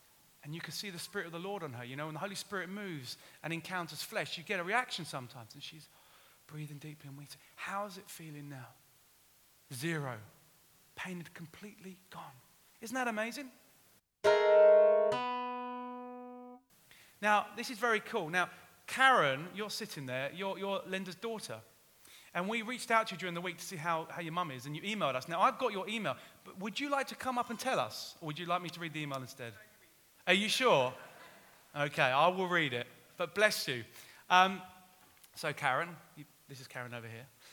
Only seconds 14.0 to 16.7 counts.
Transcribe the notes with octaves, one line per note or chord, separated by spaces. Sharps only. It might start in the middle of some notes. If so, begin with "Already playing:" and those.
G#3 A3 A#4
B3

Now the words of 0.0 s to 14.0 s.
And you could see the Spirit of the Lord on her. You know, when the Holy Spirit moves and encounters flesh, you get a reaction sometimes. And she's breathing deeply. And we say, How's it feeling now? Zero. Pain had completely gone. Isn't that amazing?